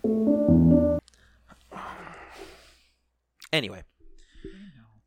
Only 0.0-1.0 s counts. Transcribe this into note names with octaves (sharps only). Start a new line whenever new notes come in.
A3
D4
E2
D4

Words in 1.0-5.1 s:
here. anyway. I know.